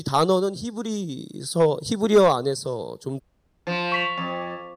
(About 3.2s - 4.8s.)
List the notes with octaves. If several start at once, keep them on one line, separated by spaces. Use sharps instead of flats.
F3
C#6 B6 F7
F2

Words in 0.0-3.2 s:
단어는 히브리서 히브리어 안에서 좀